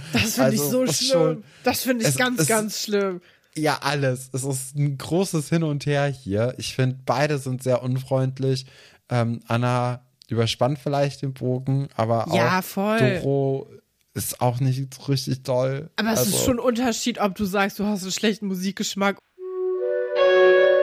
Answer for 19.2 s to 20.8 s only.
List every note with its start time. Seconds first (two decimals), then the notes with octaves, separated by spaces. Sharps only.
19.38 F#4
19.76 B4 D5
20.15 F#4 C#5
20.53 B4 D5